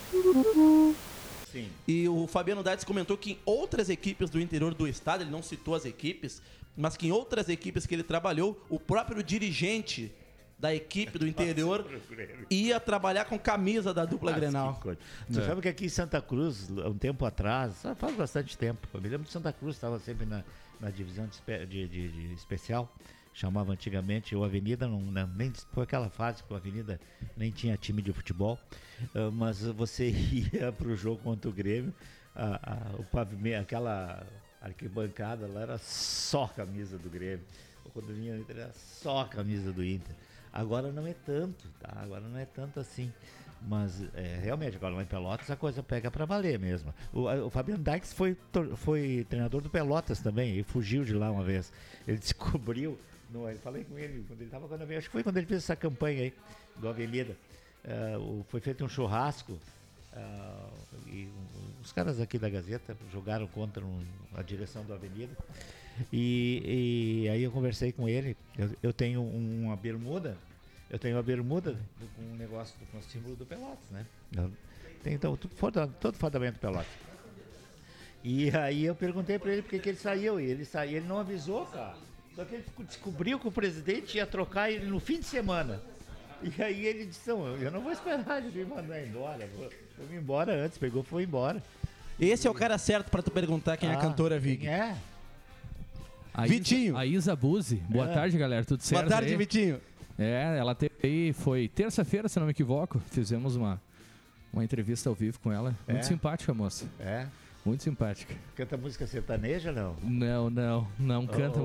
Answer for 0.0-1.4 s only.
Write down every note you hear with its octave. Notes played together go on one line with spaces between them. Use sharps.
F#4
F#4
C4
A4
D#4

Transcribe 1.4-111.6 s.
Sim. E o Fabiano Daitz comentou que em outras equipes do interior do estado, ele não citou as equipes, mas que em outras equipes que ele trabalhou, o próprio dirigente da equipe do interior ia trabalhar com camisa da dupla Grenal. Tu É. sabe que aqui em Santa Cruz, um tempo atrás, ah, faz bastante tempo, eu me lembro de Santa Cruz, estava sempre na, na divisão de, de- de- de especial, chamava antigamente o Avenida, não, não- nem foi aquela fase que o Avenida nem tinha time de futebol, ah, mas você ia para o jogo contra o Grêmio, a- o pavimento, aquela arquibancada lá era só camisa do Grêmio, quando vinha o Inter era só a camisa do Inter. Agora não é tanto, tá? Agora não é tanto assim. Mas é, realmente, agora lá em Pelotas a coisa pega pra valer mesmo. O, o Fabiano Dykes foi, foi treinador do Pelotas também, e fugiu de lá uma vez. Ele descobriu, no, eu falei com ele quando ele tava quando eu acho que foi quando ele fez essa campanha aí do Avenida. Ah, o- foi feito um churrasco. Ah, e um- os caras aqui da Gazeta jogaram contra um- a direção do Avenida. E, e aí eu conversei com ele. Eu, eu tenho uma bermuda. Eu tenho uma bermuda com um negócio do- com o símbolo do Pelotas, né? Tenho então, tudo, todo fardamento do Pelotas. E aí eu perguntei pra ele por que ele saiu. E ele saiu, ele não avisou, cara. Só que ele desco- descobriu que o presidente ia trocar ele no fim de semana. E aí ele disse, não, eu não vou esperar ele me mandar embora. Vou, vou me embora antes. Pegou, foi embora. Esse é o cara certo pra tu perguntar quem é a Ah, cantora Vig. quem é? A Isa- Vitinho. a Isa Buzzi. Boa É. tarde, galera. Tudo certo? Boa tarde, aí? Vitinho. É, ela teve aí, foi terça-feira, se não me equivoco. Fizemos uma, uma entrevista ao vivo com ela. Muito É? simpática, moça. É? Muito simpática. Canta música sertaneja não? Não, não, não canta Oh.